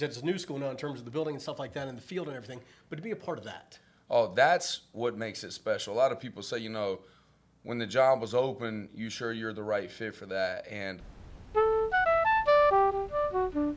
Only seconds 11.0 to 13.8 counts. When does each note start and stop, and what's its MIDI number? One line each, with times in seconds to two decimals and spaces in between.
11.56 11.85 69
11.92 12.01 78
12.06 12.20 76
12.25 12.40 81
12.47 12.67 74
12.71 12.89 67
12.92 13.04 67
13.11 13.27 74
13.33 13.46 66
13.54 13.70 62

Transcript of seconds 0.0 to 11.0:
I said, it's a new school now in terms of the building and stuff like that, and the field and everything. But to be a part of that, Oh, that's what makes it special. A lot of people say, you know, when the job was open, you sure you're the right fit for that? And